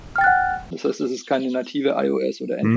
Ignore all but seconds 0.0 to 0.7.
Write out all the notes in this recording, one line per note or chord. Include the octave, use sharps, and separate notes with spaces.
F#5 G5 F6 F#6 A6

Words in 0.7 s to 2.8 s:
Das heißt, es ist keine native iOS oder mhm.